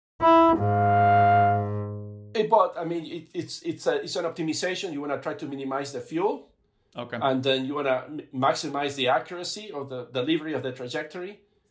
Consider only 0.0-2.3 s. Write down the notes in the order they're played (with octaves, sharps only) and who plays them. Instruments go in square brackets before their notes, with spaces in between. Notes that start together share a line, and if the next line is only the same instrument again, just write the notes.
[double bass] E4
[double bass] G#2 [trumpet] F5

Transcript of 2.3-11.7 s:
It, but I mean, it, it's it's a, it's an optimization. You want to try to minimize the fuel, okay, and then you want to maximize the accuracy of the delivery of the trajectory,